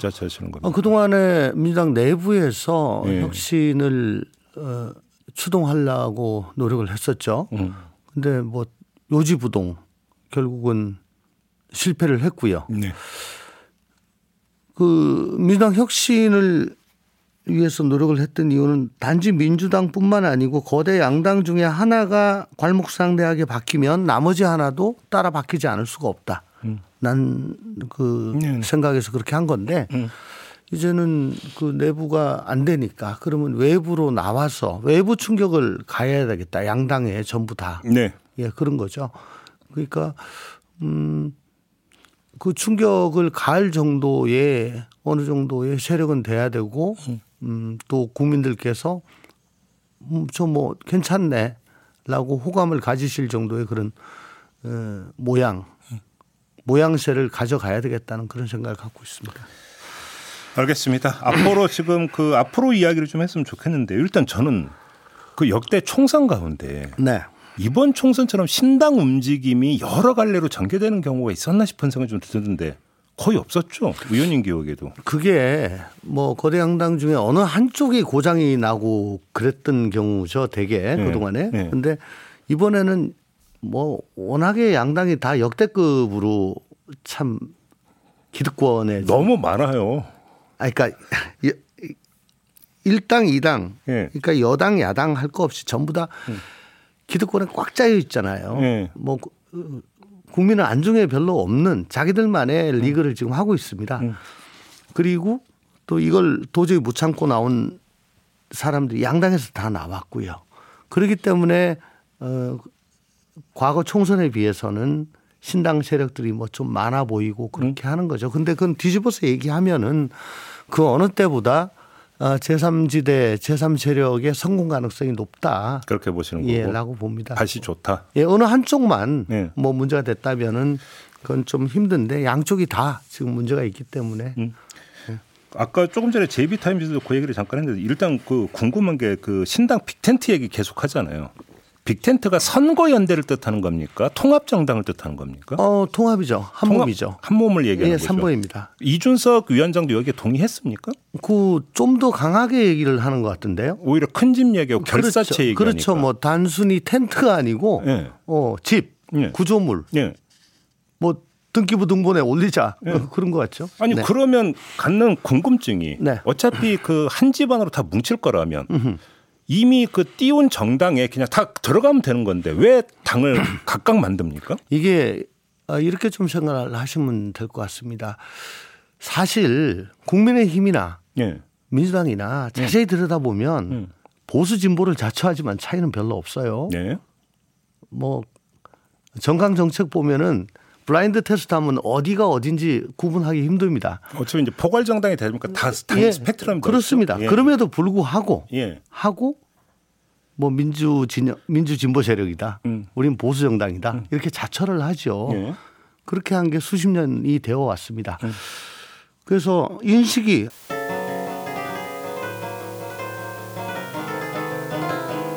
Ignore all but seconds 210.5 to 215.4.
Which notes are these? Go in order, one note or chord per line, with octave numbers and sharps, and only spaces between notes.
C#3 A4
F#3 B3
C#3
F#3 B3
C#3 G#4
G4
F#3 B3
G#4
C#3
F#3 B3
C5
A2 B4
F#3 A#3
A2
F#3 A#3
B4
A2 C5
F#3 A#3
A2
F#3 A#3
B4
C3 A#4
D#3 G#3 B3 A#4
A4
C3
G#4
D#3 G#3 B3 A4
C3
D#3 G#3 B3
F4
C3 E4
D#3 G#3 B3